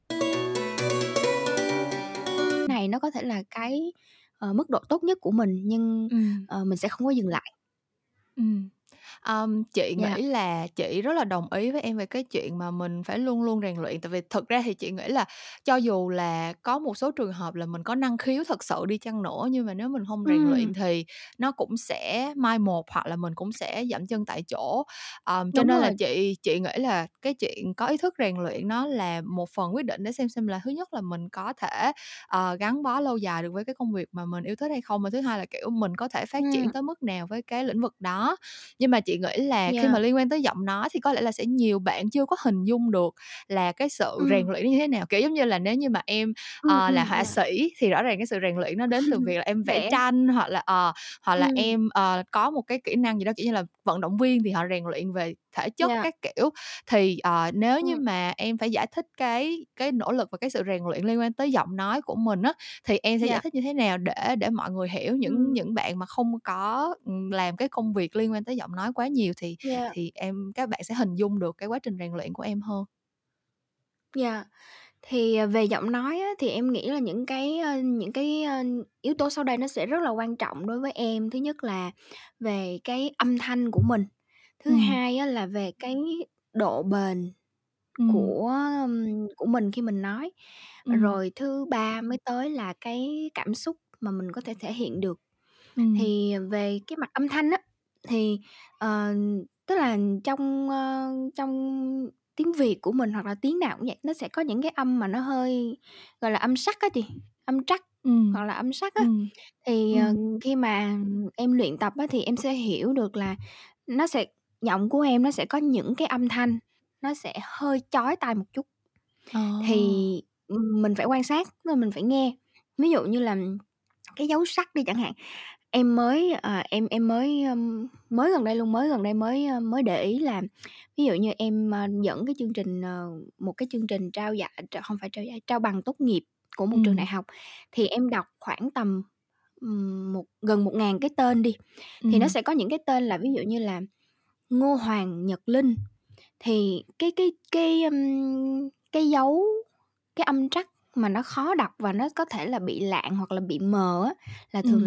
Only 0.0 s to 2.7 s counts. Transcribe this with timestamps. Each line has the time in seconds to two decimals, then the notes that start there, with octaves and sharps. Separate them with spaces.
0.10 E4
0.21 C#5
0.33 B2
0.55 A3 B4
0.78 B2 D5
0.90 C#5
1.01 E4
1.16 C#5
1.23 C#3 B4
1.46 D4
1.57 G4
1.69 C#3
1.91 G3 G4
2.15 C#3
2.26 F#4
2.38 D4
2.50 F#4